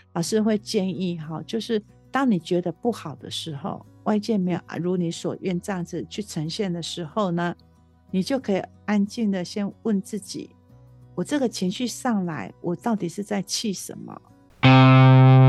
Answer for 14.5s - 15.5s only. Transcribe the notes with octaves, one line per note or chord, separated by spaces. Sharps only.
C3